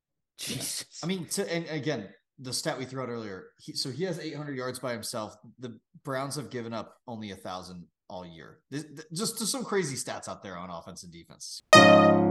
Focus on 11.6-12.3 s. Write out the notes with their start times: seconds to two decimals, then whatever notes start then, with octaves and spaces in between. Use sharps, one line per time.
11.73 G#2 F3 C#4 F4 D#5